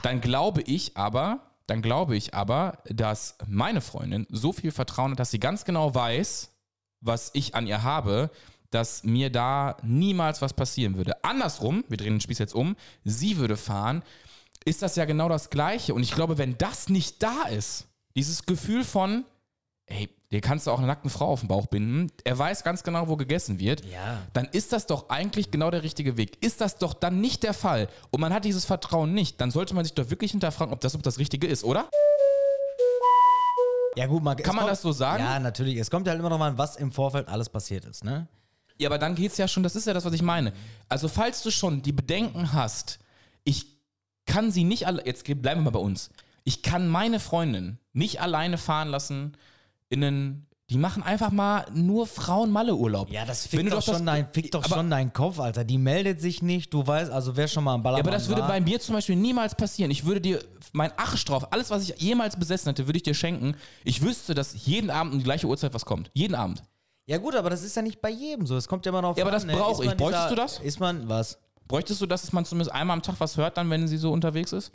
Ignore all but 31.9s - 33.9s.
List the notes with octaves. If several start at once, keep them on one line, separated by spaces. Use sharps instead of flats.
D5
C#5
B4
B5
B4